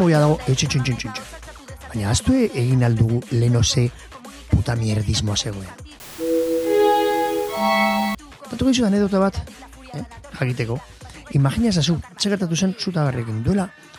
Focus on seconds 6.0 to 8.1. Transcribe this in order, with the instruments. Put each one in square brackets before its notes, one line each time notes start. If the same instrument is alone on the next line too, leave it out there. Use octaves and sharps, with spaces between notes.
[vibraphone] E4 B4
[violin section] G#4
[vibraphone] G#3 G5 A#5 [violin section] E5 C#6